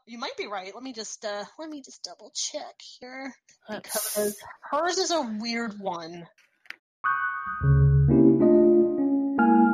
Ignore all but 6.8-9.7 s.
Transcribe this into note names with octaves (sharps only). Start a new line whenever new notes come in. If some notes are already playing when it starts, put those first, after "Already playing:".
C#6 D#6 F#6 G6
D2 C#3
A#3 C4 C#4 D#4 E4 G4
A3 D4 F4 D#5
C#4
G#3 A#3 E4 G#5 F6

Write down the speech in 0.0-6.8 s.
you might be right. Let me just uh, let me just double check here because hers is a weird one.